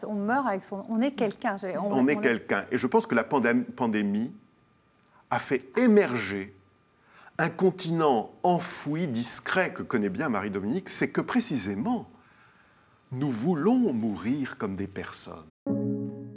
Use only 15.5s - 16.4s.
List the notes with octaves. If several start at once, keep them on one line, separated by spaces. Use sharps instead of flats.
A#2 G#3 C#4